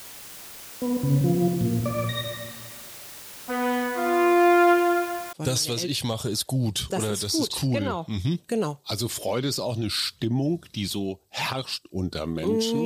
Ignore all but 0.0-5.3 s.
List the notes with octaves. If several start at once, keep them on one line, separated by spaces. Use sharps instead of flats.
B3
C#3
F3
A#2
D5
A#6
B3
F4